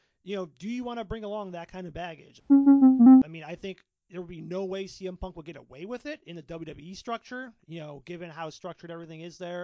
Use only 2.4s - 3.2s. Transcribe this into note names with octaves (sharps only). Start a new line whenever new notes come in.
C#4
C#4
C4
A#3
C4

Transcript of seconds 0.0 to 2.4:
you know, do you want to bring along that kind of baggage?